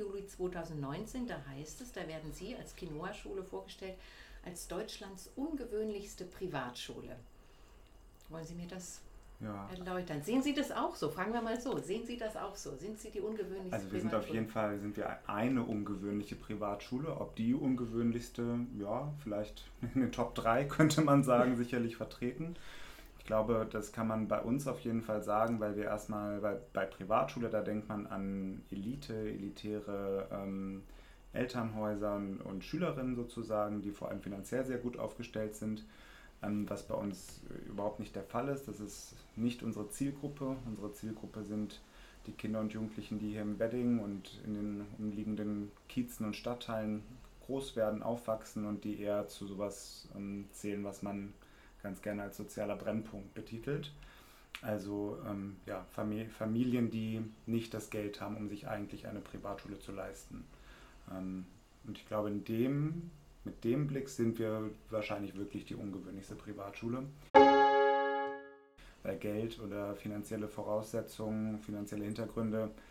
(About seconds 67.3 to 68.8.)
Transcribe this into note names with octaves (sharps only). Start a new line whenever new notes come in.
C#4 G#4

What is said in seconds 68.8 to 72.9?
weil Geld oder finanzielle Voraussetzungen, finanzielle Hintergründe